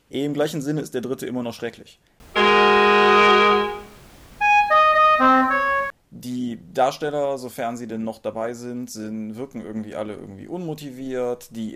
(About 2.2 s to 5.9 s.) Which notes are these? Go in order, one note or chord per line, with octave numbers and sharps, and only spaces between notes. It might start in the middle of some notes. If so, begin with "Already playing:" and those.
G#3 F#4 A#4 D#5
G#5
D#5
D#5
C4
C#5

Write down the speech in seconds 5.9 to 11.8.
Die Darsteller, sofern sie denn noch dabei sind, sind, wirken irgendwie alle irgendwie unmotiviert, die